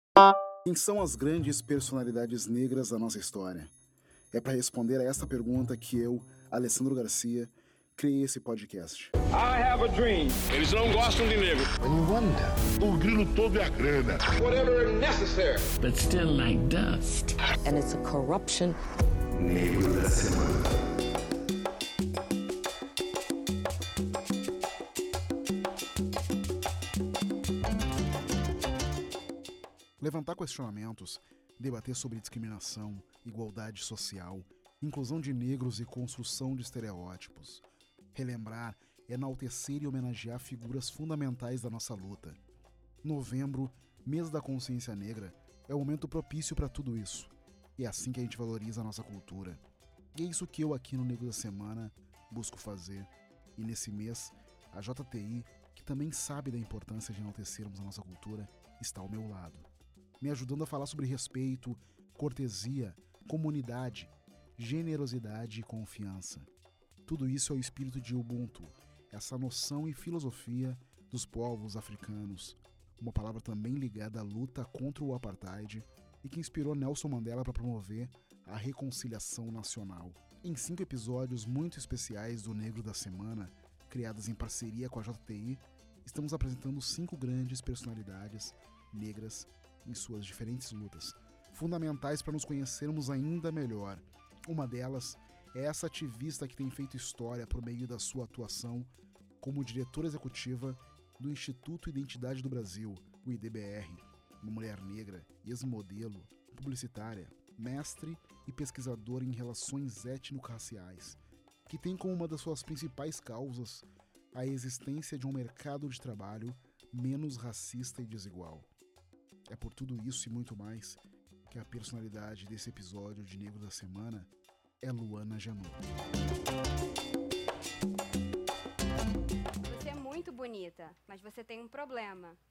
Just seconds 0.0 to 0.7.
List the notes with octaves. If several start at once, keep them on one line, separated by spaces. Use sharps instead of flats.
G3